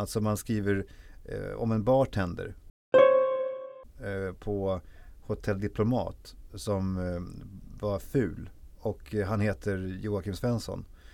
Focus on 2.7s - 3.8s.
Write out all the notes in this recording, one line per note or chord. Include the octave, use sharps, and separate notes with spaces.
C5 C#5